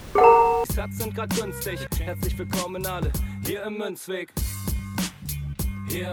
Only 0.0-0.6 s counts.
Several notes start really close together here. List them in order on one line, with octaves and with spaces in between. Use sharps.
G#4 F#5 A#4 A#5